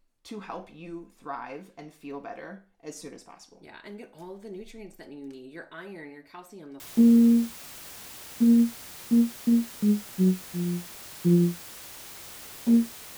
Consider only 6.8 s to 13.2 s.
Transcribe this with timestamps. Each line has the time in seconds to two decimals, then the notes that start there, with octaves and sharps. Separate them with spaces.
6.98 A#3
8.41 A#3
9.11 A#3
9.47 A#3
9.82 G#3
10.19 F#3
10.54 F3
11.25 F3
12.68 A#3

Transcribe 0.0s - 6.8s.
To help you thrive and feel better as soon as possible. Yeah, and get all of the nutrients that you need your iron, your calcium, the